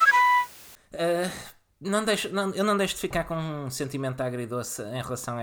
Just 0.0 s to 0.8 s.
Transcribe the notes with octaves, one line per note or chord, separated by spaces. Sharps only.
E6
G#6
B5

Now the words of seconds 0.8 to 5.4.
Uh, não deixo, não- eu não deixo de ficar com um sentimento agridoce em relação a